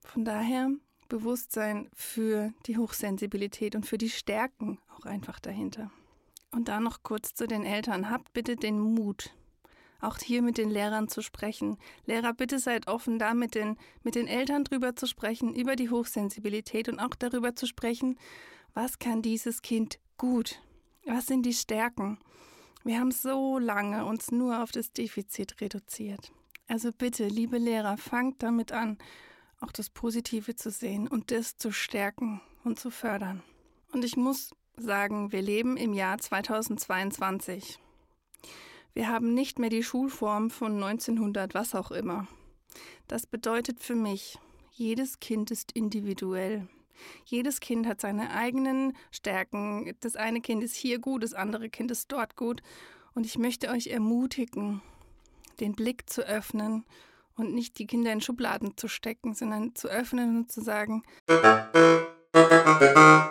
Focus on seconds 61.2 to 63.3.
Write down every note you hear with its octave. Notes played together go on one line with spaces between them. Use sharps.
E3
A2
E3
E3
E3
D#3
C#3
D#3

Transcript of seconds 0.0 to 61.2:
Von daher Bewusstsein für die Hochsensibilität und für die Stärken auch einfach dahinter. Und dann noch kurz zu den Eltern. Habt bitte den Mut, auch hier mit den Lehrern zu sprechen. Lehrer, bitte seid offen, da mit den, mit den Eltern drüber zu sprechen, über die Hochsensibilität und auch darüber zu sprechen, was kann dieses Kind gut? Was sind die Stärken? Wir haben so lange uns nur auf das Defizit reduziert. Also bitte, liebe Lehrer, fangt damit an, auch das Positive zu sehen und das zu stärken und zu fördern. Und ich muss sagen, wir leben im Jahr 2022. Wir haben nicht mehr die Schulform von 1900, was auch immer. Das bedeutet für mich, jedes Kind ist individuell. Jedes Kind hat seine eigenen Stärken. Das eine Kind ist hier gut, das andere Kind ist dort gut. Und ich möchte euch ermutigen, den Blick zu öffnen und nicht die Kinder in Schubladen zu stecken, sondern zu öffnen und zu sagen,